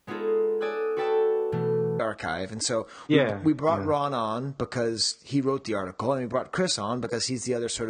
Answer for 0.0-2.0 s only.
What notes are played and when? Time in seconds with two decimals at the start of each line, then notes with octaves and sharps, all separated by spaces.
0.07 G#3 B3 D#4 F4 G#4 A4
0.61 A4 D5 G#5 D#6 E6 F#6
0.97 F#4 A4 B4 G5 A5 E6
1.52 B2 E3 A3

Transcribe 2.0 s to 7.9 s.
archive. And so we, Yeah, we brought yeah. Ron on because he wrote the article, and we brought Chris on because he's the other sort